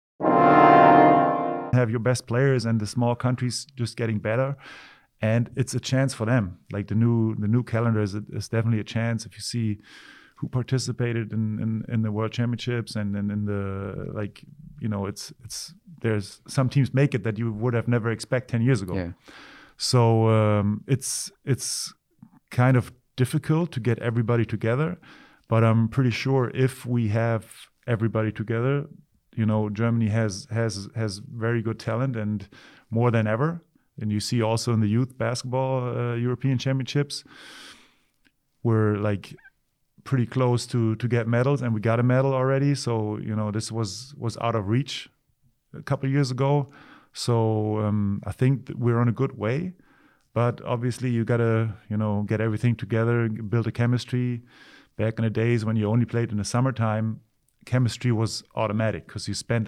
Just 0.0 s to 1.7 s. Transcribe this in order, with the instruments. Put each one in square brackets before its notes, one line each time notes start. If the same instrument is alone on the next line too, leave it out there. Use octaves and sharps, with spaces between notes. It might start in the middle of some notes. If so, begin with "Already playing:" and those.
[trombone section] B1 E2 D3 D#3 C4 F4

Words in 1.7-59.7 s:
have your best players and the small countries just getting better, and it's a chance for them. Like the new the new calendar is, is definitely a chance. If you see who participated in, in, in the world championships and, and in the like you know it's it's there's some teams make it that you would have never expect 10 years ago Yeah. so um, it's it's kind of difficult to get everybody together, but I'm pretty sure if we have everybody together, you know, Germany has has has very good talent and more than ever. And you see also in the youth basketball uh, European Championships, we're like pretty close to to get medals, and we got a medal already. So you know, this was was out of reach a couple of years ago. So um, I think that we're on a good way, but obviously you gotta you know get everything together, build a chemistry. Back in the days when you only played in the summertime, chemistry was automatic because you spent